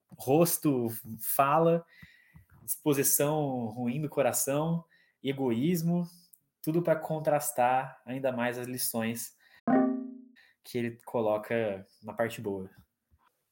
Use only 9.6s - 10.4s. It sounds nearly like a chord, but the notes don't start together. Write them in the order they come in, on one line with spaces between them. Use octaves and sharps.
A#3 C4 D#5 G4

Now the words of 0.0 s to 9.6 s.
rosto, fala, disposição ruim do coração, egoísmo, tudo para contrastar ainda mais as lições